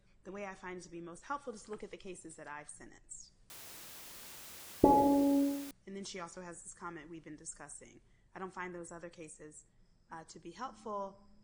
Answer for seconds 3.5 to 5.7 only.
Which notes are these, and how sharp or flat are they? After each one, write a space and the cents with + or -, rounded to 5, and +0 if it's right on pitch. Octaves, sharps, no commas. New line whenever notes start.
C#4 +20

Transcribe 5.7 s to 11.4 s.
And then she also has this comment we've been discussing. I don't find those other cases uh, to be helpful,